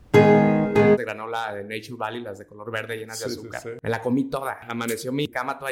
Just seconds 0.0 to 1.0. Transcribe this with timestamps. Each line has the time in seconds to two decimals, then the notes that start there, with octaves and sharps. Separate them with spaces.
0.14 D#3 G#3 B3 G#4
0.75 D#3 G#3 B3 G#4